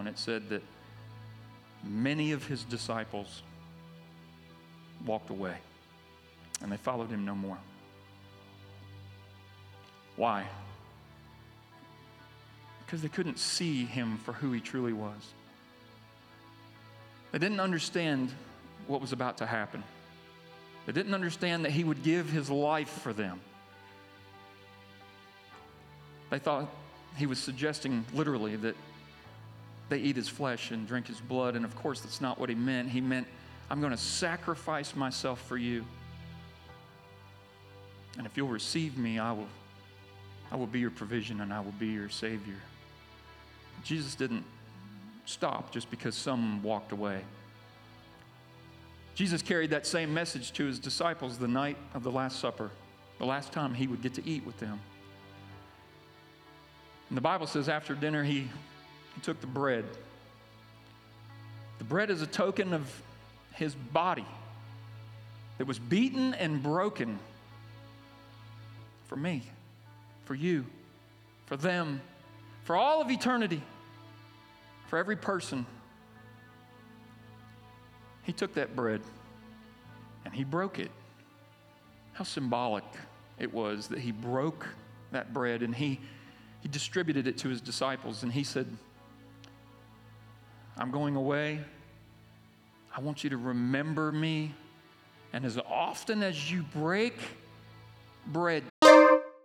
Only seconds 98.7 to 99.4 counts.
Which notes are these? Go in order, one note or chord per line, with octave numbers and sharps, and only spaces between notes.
D#4 C5 D5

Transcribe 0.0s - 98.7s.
And it said that many of his disciples walked away and they followed him no more. Why? Because they couldn't see him for who he truly was. They didn't understand what was about to happen. They didn't understand that he would give his life for them. They thought he was suggesting literally that they eat his flesh and drink his blood. And of course, that's not what he meant. He meant, I'm going to sacrifice myself for you. And if you'll receive me, I will, I will be your provision and I will be your Savior. Jesus didn't stop just because some walked away. Jesus carried that same message to his disciples the night of the Last Supper, the last time he would get to eat with them. And the Bible says after dinner, he, he took the bread. The bread is a token of his body that was beaten and broken for me, for you, for them, for all of eternity, for every person. He took that bread and he broke it. How symbolic it was that he broke that bread and he he distributed it to his disciples and he said, I'm going away. I want you to remember me. And as often as you break bread